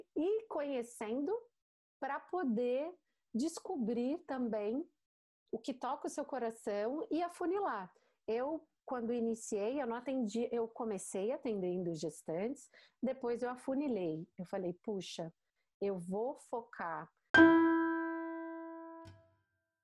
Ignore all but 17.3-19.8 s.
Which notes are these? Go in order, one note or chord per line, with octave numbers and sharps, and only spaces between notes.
E4 G6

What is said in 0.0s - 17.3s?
ir conhecendo para poder descobrir também o que toca o seu coração e afunilar. Eu quando iniciei, eu não atendi, eu comecei atendendo gestantes, depois eu afunilei. Eu falei, puxa, eu vou focar